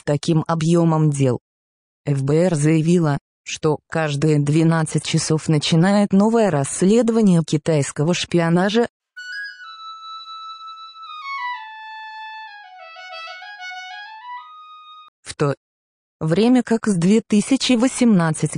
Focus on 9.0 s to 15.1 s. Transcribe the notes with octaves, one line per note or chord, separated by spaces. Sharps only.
F#6
G#6
F#6
E6
D#6
C#6
B5
A5
G#5
F#5
E5
F#5
E5
F#5
G#5
F#5
F#5
G#5
A5
B5
D#6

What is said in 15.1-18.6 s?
в то время как с 2018